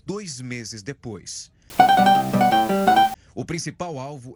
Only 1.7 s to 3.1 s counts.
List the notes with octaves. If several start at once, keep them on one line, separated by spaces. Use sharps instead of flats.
C2 F#5
G5
B2 G3 F#5
G5
C2
B2 G3
F#5
A2 G5
G3
A2 F#5
G5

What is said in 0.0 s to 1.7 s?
dois meses depois.